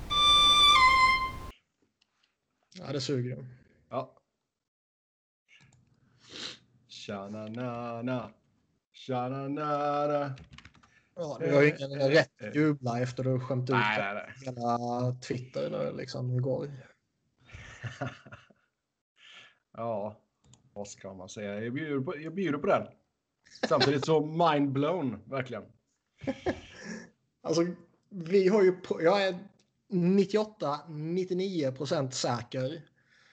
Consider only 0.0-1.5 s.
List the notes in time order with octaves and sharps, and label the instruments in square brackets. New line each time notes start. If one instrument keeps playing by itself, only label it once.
[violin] D6
C6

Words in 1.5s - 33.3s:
Ja, det suger ju. Ja. Tja-na-na-na. Tja-na-na-na. Ja, du har ju ingen rätt att jubla efter du skämt ut Nej, nej, nej. hela Twitter nu, liksom igår. Ja, vad ska man säga? Jag bjuder på, jag bjuder på den. Samtidigt så mind-blown, verkligen. Alltså, vi har ju... På, jag är 98-99 procent säker